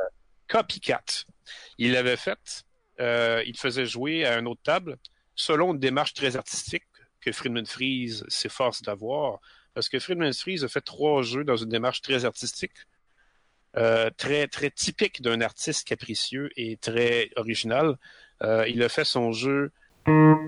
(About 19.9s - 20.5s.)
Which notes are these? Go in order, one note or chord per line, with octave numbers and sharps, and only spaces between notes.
D#3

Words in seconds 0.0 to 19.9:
Copycat. Il l'avait fait, euh, il faisait jouer à une autre table selon une démarche très artistique que Friedman Freeze s'efforce d'avoir. Parce que Friedman Freeze a fait trois jeux dans une démarche très artistique, euh, très très typique d'un artiste capricieux et très original. Euh, il a fait son jeu